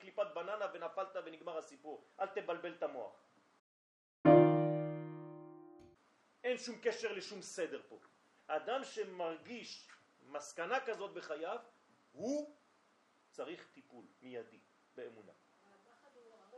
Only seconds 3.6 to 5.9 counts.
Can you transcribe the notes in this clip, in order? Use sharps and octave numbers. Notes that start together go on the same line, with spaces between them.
D#3 F4 D5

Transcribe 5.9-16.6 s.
אין שום קשר לשום סדר פה. אדם שמרגיש מסקנה כזאת בחייו, הוא צריך טיפול מיידי באמונה.